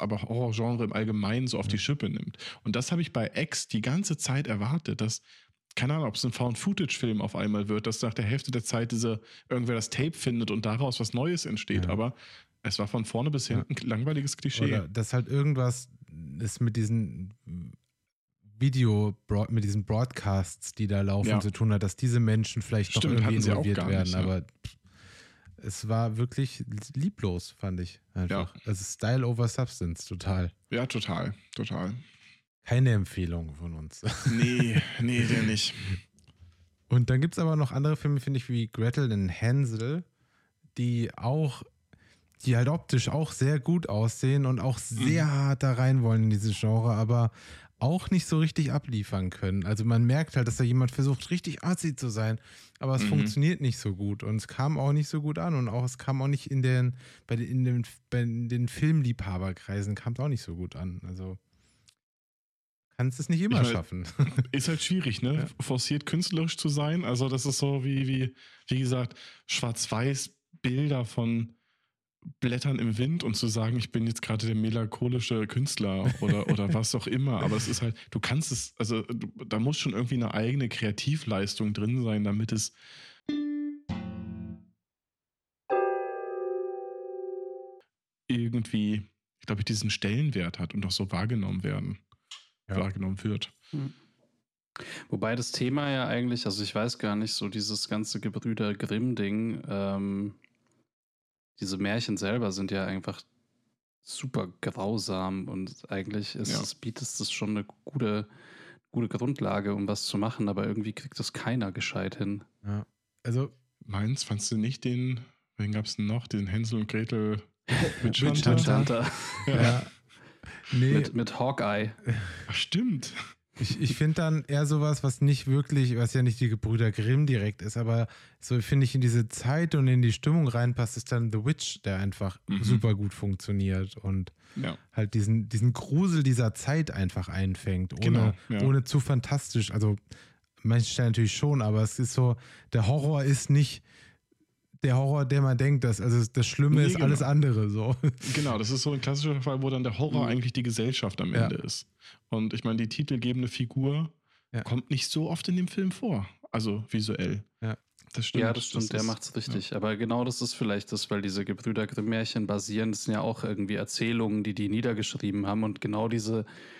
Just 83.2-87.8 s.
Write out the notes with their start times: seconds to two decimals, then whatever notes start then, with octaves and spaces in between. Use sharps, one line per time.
83.29 D4
83.89 F2 A2 F#3
85.70 F#4 G4 B4 C5 G5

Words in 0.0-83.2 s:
aber Horrorgenre im Allgemeinen so auf die Schippe nimmt. Und das habe ich bei X die ganze Zeit erwartet, dass, keine Ahnung, ob es ein Found-Footage-Film auf einmal wird, dass nach der Hälfte der Zeit diese, irgendwer das Tape findet und daraus was Neues entsteht. Ja. Aber es war von vorne bis hinten ein langweiliges Klischee. Oder dass halt irgendwas ist mit diesen Video, mit diesen Broadcasts, die da laufen, Ja. zu tun hat, dass diese Menschen vielleicht Stimmt, noch irgendwie involviert werden. nicht, ja. Aber es war wirklich lieblos, fand ich einfach. Also Style over Substance, total. Ja, total, total. Keine Empfehlung von uns. Nee, nee, der nicht. Und dann gibt es aber noch andere Filme, finde ich, wie Gretel und Hansel, die auch, die halt optisch auch sehr gut aussehen und auch sehr hart da rein wollen in dieses Genre, aber auch nicht so richtig abliefern können. Also man merkt halt, dass da jemand versucht, richtig artsy zu sein, aber es Mhm. funktioniert nicht so gut und es kam auch nicht so gut an und auch es kam auch nicht in den, bei den, in den, bei den Filmliebhaberkreisen kam es auch nicht so gut an. Also kannst es nicht immer Ich mein, schaffen. Ist halt schwierig, ne? Ja. Forciert künstlerisch zu sein. Also, das ist so wie, wie, wie gesagt, schwarz-weiß Bilder von Blättern im Wind und zu sagen, ich bin jetzt gerade der melancholische Künstler oder, oder was auch immer. Aber es ist halt, du kannst es, also du, da muss schon irgendwie eine eigene Kreativleistung drin sein, damit es